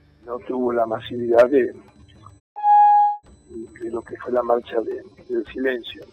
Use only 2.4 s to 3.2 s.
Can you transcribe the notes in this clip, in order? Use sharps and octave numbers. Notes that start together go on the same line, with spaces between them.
G#5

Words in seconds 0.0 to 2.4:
No tuvo la masividad de,